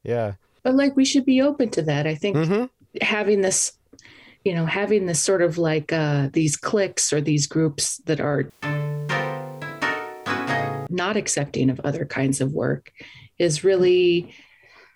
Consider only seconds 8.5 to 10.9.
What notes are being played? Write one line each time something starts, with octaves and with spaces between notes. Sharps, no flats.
D3 A4
B3 F4 G4 A4 A#4 C5
E4
D#4 F#4 A4 A#4
B3 C#4 E4 F#4 B4
A2 C#3 D#4 G#4 D#5